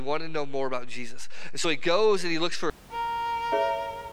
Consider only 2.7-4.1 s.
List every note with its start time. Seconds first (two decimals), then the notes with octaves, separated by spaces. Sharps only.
2.92 A#4
3.52 G#4 C#5 E5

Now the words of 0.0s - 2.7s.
wanted to know more about Jesus. And so he goes and he looks for